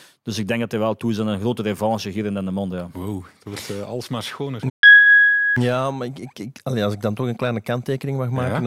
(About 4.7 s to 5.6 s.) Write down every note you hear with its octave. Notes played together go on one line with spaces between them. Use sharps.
G#6